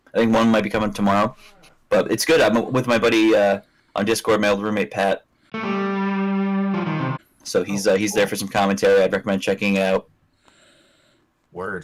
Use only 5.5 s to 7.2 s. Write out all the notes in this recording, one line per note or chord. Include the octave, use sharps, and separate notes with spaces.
A3
G3
F3
D#3
C3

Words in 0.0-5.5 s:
I think one might be coming tomorrow, but it's good. I'm with my buddy uh, on Discord, my old roommate Pat.